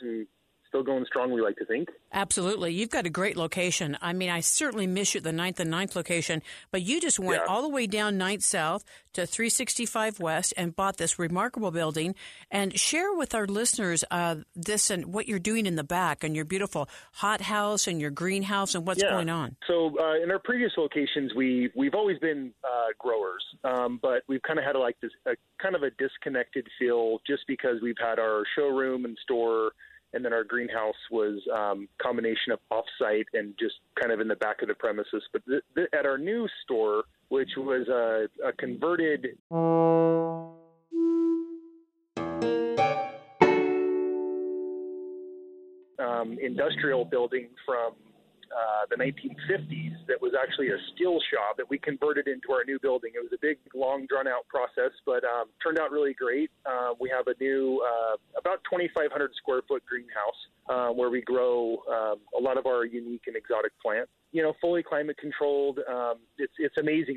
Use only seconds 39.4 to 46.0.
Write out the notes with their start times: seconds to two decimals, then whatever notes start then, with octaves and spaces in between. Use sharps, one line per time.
39.53 E3
40.91 E4
42.17 E2
42.42 A#3
42.77 D3 C#5 G5
43.42 D4 F#4 A4